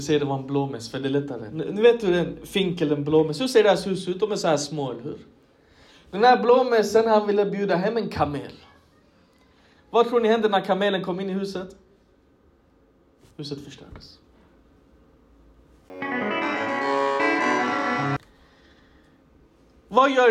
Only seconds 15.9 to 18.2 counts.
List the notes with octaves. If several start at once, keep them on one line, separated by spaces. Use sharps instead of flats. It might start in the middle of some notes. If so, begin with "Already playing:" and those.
Already playing: F#2
C#4
B3
G#3
E4
G#2 D4
A2 C#4
B2 C#4
C#3
D3 E4
B2 D4
G#2 B3
C#4
B3
C#3